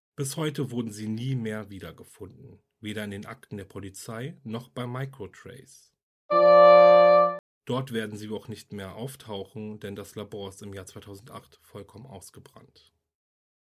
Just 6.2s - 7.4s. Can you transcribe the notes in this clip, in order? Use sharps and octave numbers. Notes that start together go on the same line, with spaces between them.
F3 D5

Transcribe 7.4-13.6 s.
Dort werden sie auch nicht mehr auftauchen, denn das Labor ist im Jahr 2008 vollkommen ausgebrannt.